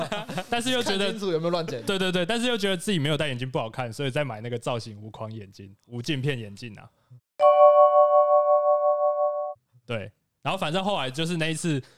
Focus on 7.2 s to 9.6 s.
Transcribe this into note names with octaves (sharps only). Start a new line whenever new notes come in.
D5 F#5 C#6